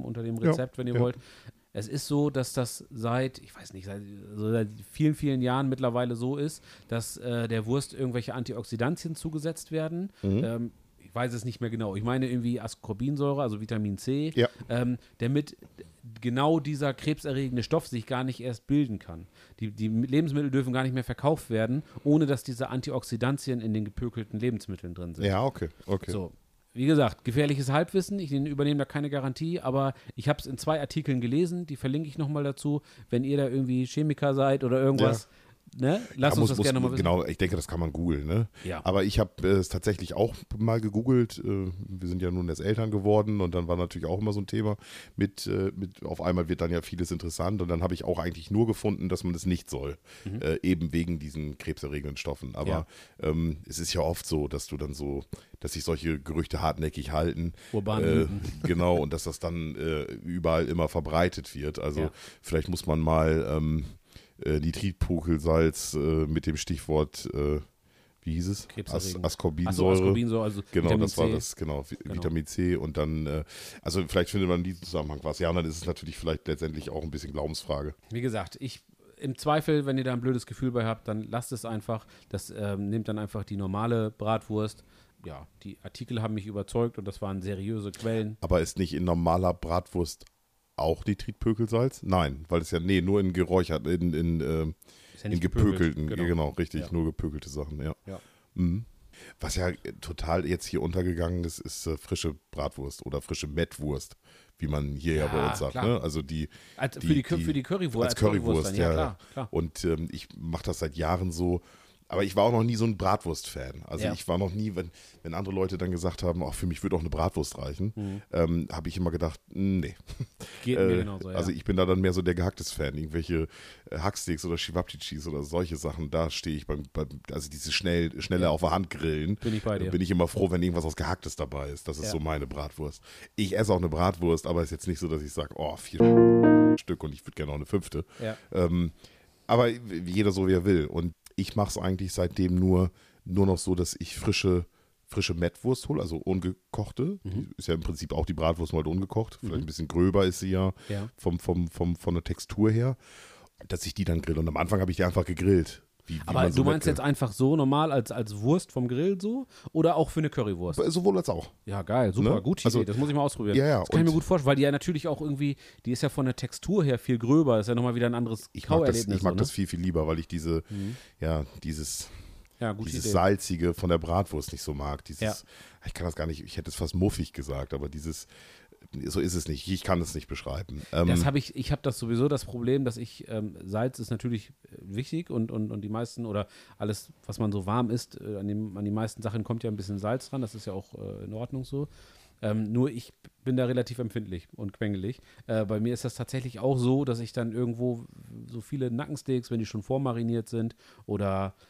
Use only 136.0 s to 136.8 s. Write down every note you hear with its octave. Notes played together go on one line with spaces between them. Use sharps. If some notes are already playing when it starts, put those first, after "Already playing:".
Already playing: A#2 F3 A#3
F4
D#4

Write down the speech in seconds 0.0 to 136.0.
unter dem Ja, Rezept, wenn ihr ja. wollt. Es ist so, dass das seit, ich weiß nicht, seit, so seit vielen, vielen Jahren mittlerweile so ist, dass äh, der Wurst irgendwelche Antioxidantien zugesetzt werden. Mhm. Ähm, weiß es nicht mehr genau. Ich meine irgendwie Ascorbinsäure, also Vitamin C, Ja. ähm, damit genau dieser krebserregende Stoff sich gar nicht erst bilden kann. Die, die Lebensmittel dürfen gar nicht mehr verkauft werden, ohne dass diese Antioxidantien in den gepökelten Lebensmitteln drin sind. Ja, okay, okay. So. Wie gesagt, gefährliches Halbwissen. Ich übernehme da keine Garantie, aber ich habe es in zwei Artikeln gelesen. Die verlinke ich nochmal dazu. Wenn ihr da irgendwie Chemiker seid oder irgendwas, ne? Lasst Ja, uns muss- das muss- gerne mal wissen. Genau, ich denke, das kann man googeln. Ne? Ja. Aber ich habe äh, es tatsächlich auch mal gegoogelt. Äh, wir sind ja nun erst Eltern geworden und dann war natürlich auch immer so ein Thema mit, äh, mit auf einmal wird dann ja vieles interessant und dann habe ich auch eigentlich nur gefunden, dass man es nicht soll. Äh, eben wegen diesen krebserregenden Stoffen. Aber Ja. ähm, es ist ja oft so, dass du dann so, dass sich solche Gerüchte hartnäckig halten. Urbane äh. Genau, und dass das dann äh, überall immer verbreitet wird. Also Ja. vielleicht muss man mal ähm, äh, Nitritpokelsalz äh, mit dem Stichwort, äh, wie hieß es? As. Ascorbinsäure. So, Ascorbinsäure, also Genau, Vitamin das war C. das, genau, Genau. Vitamin C und dann, äh, also vielleicht findet man in diesem Zusammenhang was. Ja, und dann ist es natürlich vielleicht letztendlich auch ein bisschen Glaubensfrage. Wie gesagt, ich im Zweifel, wenn ihr da ein blödes Gefühl bei habt, dann lasst es einfach. Das ähm, nehmt dann einfach die normale Bratwurst. Ja, die Artikel haben mich überzeugt und das waren seriöse Quellen. Aber ist nicht in normaler Bratwurst auch Nitritpökelsalz? Nein, weil es ja, nee, nur in geräuchert, in, in, äh, ja in gepökelten, gepökelt, genau. richtig, Ja. nur gepökelte Sachen, ja. Ja. Mhm. Was ja total jetzt hier untergegangen ist, ist äh, frische Bratwurst oder frische Mettwurst, wie man hier ja, bei uns sagt. Ne? Also die, Als- für die Kö- für die Currywurst- Als als Currywurst Currywurst, dann, ja. ja, klar, klar. Und ähm, ich mache das seit Jahren so. Aber ich war auch noch nie so ein Bratwurst-Fan. Also Ja. ich war noch nie, wenn, wenn andere Leute dann gesagt haben, ach, für mich würde auch eine Bratwurst reichen, Mhm. ähm, habe ich immer gedacht, nee. Geht mir Äh, genauso, ja. Also ich bin da dann mehr so der Gehacktes-Fan. Irgendwelche äh, Hacksteaks oder Chivapchichis oder solche Sachen, da stehe ich beim, beim also diese schnell, schnelle auf der Hand grillen. Bin ich bei dir. Bin ich immer froh, wenn irgendwas aus Gehacktes dabei ist. Das ist Ja. so meine Bratwurst. Ich esse auch eine Bratwurst, aber ist jetzt nicht so, dass ich sage, oh, vier